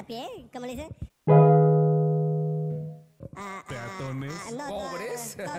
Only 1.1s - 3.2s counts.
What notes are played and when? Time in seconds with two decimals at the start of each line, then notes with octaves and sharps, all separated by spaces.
1.27 D#3 G#4 B4 D#5 F5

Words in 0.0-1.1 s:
a pie? ¿Cómo le dicen?